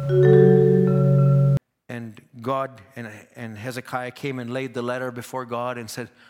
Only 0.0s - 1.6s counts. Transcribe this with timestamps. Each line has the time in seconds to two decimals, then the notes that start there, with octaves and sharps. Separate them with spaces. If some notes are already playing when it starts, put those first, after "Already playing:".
Already playing: C#3
0.09 F#4
0.23 F#3 A4
0.33 G4
0.56 F#3
0.87 C#3
1.18 C#3